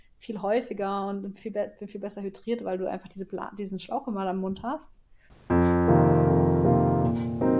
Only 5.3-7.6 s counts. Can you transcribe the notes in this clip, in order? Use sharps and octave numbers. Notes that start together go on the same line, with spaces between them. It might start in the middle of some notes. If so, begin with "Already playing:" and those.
F2
C3 D#3 A#3 F4
F2
C3 D#3 A#3 F4
A#2
F#3 C4 D#4 A#4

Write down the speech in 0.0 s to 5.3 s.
viel häufiger und bin viel, bin viel besser hydriert, weil du einfach diese diesen Schlauch immer am Mund hast.